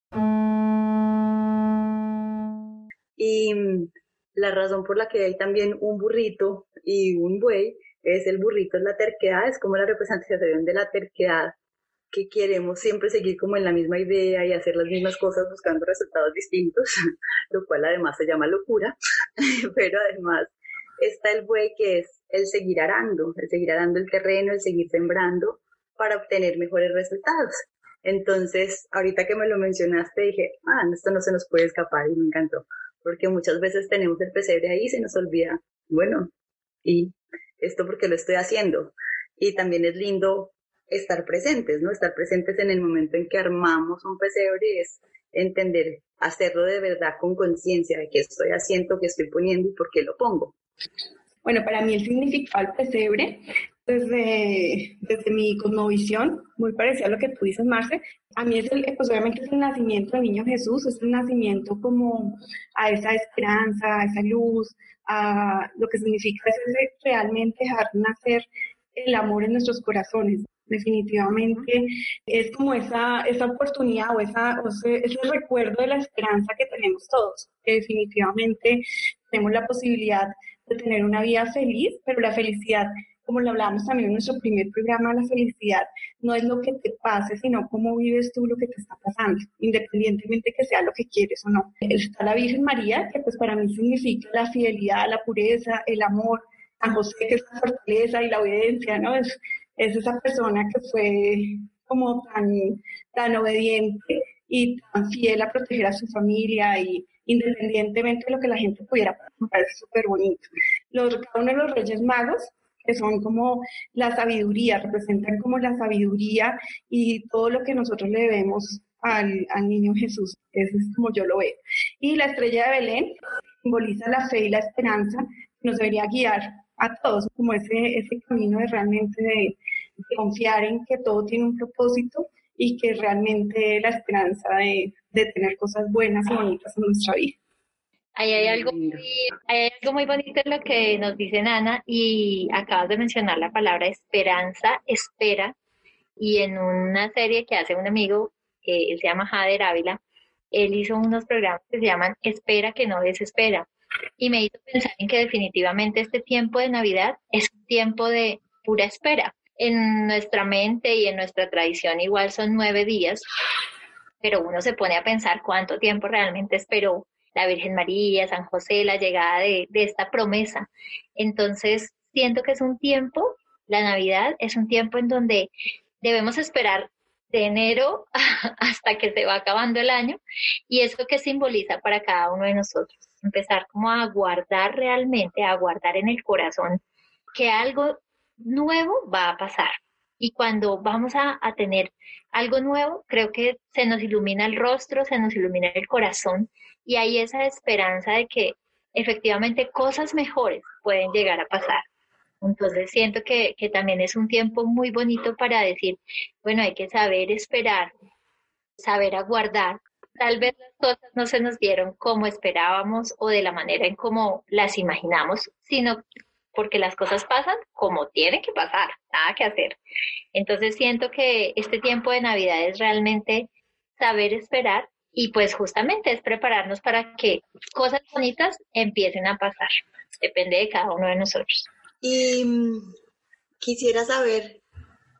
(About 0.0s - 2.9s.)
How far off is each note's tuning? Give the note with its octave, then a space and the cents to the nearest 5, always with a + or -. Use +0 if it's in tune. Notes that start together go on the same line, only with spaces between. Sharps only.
A3 -30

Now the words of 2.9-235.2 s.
Y mm, la razón por la que hay también un burrito y un buey es el burrito, es la terquedad, es como la representación de la terquedad que queremos siempre seguir como en la misma idea y hacer las mismas cosas buscando resultados distintos, lo cual además se llama locura, pero además está el buey que es el seguir arando, el seguir arando el terreno, el seguir sembrando para obtener mejores resultados. Entonces, ahorita que me lo mencionaste, dije, ah, esto no se nos puede escapar y me encantó, porque muchas veces tenemos el pesebre ahí y se nos olvida, bueno, y esto porque lo estoy haciendo. Y también es lindo estar presentes, ¿no? Estar presentes en el momento en que armamos un pesebre es entender, hacerlo de verdad con conciencia de qué estoy haciendo, qué estoy poniendo y por qué lo pongo. Bueno, para mí el significado del pesebre, desde, desde mi cosmovisión, muy parecida a lo que tú dices, Marce, a mí es el, pues obviamente es el nacimiento del niño Jesús, es el nacimiento como a esa esperanza, a esa luz, a lo que significa es realmente dejar nacer el amor en nuestros corazones. Definitivamente es como esa, esa oportunidad o, esa, o ese, ese recuerdo de la esperanza que tenemos todos, que definitivamente tenemos la posibilidad de tener una vida feliz, pero la felicidad, como lo hablábamos también en nuestro primer programa, la felicidad no es lo que te pase, sino cómo vives tú lo que te está pasando, independientemente que sea lo que quieres o no. Está la Virgen María, que pues para mí significa la fidelidad, la pureza, el amor, a José, que es la fortaleza y la obediencia, ¿no? Es, es esa persona que fue como tan, tan obediente y tan fiel a proteger a su familia y independientemente de lo que la gente pudiera pensar, es súper bonito. Los, uno de los Reyes Magos, que son como la sabiduría, representan como la sabiduría y todo lo que nosotros le debemos al, al niño Jesús. Eso es como yo lo veo. Y la estrella de Belén simboliza la fe y la esperanza nos debería guiar a todos, como ese, ese camino de realmente de confiar en que todo tiene un propósito y que realmente la esperanza de, de tener cosas buenas y bonitas en nuestra vida. Ahí hay algo, muy, hay algo muy bonito en lo que nos dice Nana y acabas de mencionar la palabra esperanza, espera, y en una serie que hace un amigo, que él se llama Jader Ávila, él hizo unos programas que se llaman Espera que no desespera, y me hizo pensar en que definitivamente este tiempo de Navidad es un tiempo de pura espera. En nuestra mente y en nuestra tradición igual son nueve días, pero uno se pone a pensar cuánto tiempo realmente esperó la Virgen María, San José, la llegada de, de esta promesa. Entonces, siento que es un tiempo, la Navidad es un tiempo en donde debemos esperar de enero hasta que se va acabando el año y eso que simboliza para cada uno de nosotros. Empezar como a guardar realmente, a guardar en el corazón que algo nuevo va a pasar. Y cuando vamos a, tener algo nuevo, creo que se nos ilumina el rostro, se nos ilumina el corazón y hay esa esperanza de que efectivamente cosas mejores pueden llegar a pasar. Entonces siento que, que, también es un tiempo muy bonito para decir, bueno, hay que saber esperar, saber aguardar. Tal vez las cosas no se nos dieron como esperábamos o de la manera en como las imaginamos, sino porque las cosas pasan como tienen que pasar, nada que hacer. Entonces siento que este tiempo de Navidad es realmente saber esperar y pues justamente es prepararnos para que cosas bonitas empiecen a pasar. Depende de cada uno de nosotros. Y mm, quisiera saber,